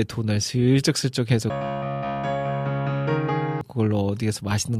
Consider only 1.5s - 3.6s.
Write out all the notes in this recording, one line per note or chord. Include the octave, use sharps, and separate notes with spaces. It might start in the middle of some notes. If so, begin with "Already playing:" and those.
Already playing: C#2 C#5
C#2
C#2
C#2
C#3 C#5
C#2
C#3
C#3
D#3 A#4
D#3 G#4